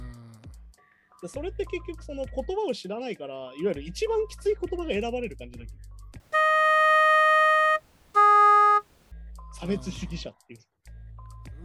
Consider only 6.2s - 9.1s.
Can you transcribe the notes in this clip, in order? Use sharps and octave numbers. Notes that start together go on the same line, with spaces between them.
D#5
G#4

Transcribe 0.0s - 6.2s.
うん。で、それって結局、その言葉を知らないから、いわゆる一番きつい言葉が選ばれる感じだけど。